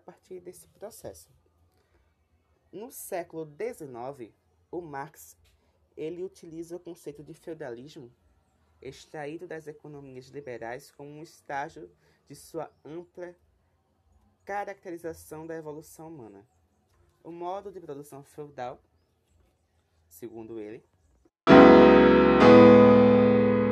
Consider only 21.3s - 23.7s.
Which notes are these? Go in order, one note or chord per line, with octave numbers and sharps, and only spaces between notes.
C#2 C#3 F#3 B3 E4
A2 G#3 B3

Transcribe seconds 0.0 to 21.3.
a partir desse processo. No século XIX, o Marx ele utiliza o conceito de feudalismo extraído das economias liberais como um estágio de sua ampla caracterização da evolução humana. O modo de produção feudal, segundo ele,